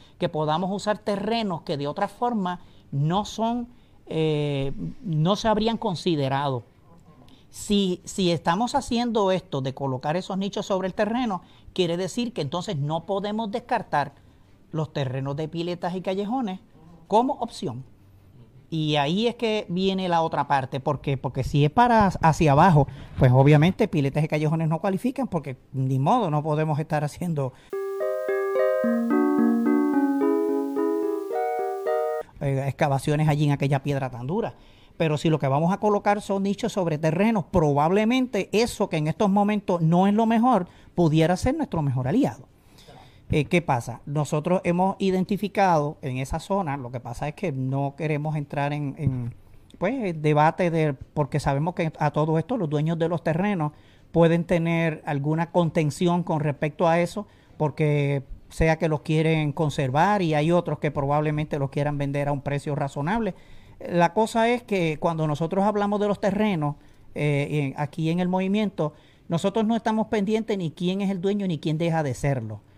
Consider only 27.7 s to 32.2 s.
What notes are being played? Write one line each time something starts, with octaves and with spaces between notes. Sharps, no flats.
G4
C5 D#5
G4
C5 D#5
A#3
D4 F#4
A#3
D4 F#4
C#4
E4 G#4
C#4
E4 G#4
G4
A#4 D#5 F#5
G4
A#4 D#5 F#5